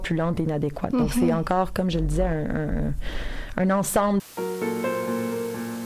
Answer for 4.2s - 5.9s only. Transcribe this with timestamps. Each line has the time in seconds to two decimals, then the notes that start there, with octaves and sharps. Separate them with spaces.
4.37 F#3 A#4
4.61 A#2 A4
4.84 A#2 C5
5.08 A#2
5.31 A#3
5.54 A#2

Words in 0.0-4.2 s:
plus lente et inadéquate. Donc, c'est encore, comme je le disais, un, un- un ensemble